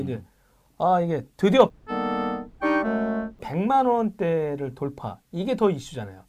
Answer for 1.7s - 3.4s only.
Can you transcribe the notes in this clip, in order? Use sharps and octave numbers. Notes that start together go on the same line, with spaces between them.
D#3 G3 A#3 B3 A4
G3 D4 D#4 G5 C#6
F#2 G#3 A3